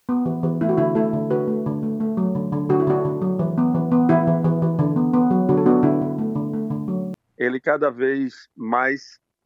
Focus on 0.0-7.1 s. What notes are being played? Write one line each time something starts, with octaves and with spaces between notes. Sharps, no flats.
B3
E3
E3
A3 E4
F#4
D3 E4
A3 E4 A4
D3
D3 F#4 B4
A3
D3
A3
A3
F#3
D3
D3
D3 F#4
E4
D3 D4 F#4
D3
F#3
E3
B3
E3
B3
E3 E4
E3
E3
E3
D3
B3
B3
F#3
D3 F#4
A4
B3 D4 F#4
D3 E4
D3
A3
D3
A3
D3
F#3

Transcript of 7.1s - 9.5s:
ele cada vez mais